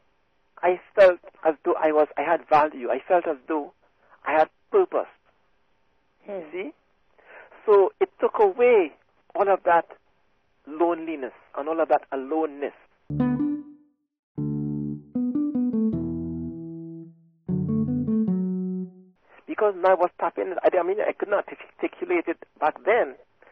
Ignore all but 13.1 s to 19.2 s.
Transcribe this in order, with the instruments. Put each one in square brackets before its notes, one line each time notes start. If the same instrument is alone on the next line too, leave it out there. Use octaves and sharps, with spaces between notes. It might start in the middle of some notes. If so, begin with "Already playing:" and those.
Already playing: [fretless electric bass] D2 D3
B3
D4
D2 D3
B3
D4
B3
A3
E2 B2 E3
F#2 D3 F#3
A3
B3
A3
F#3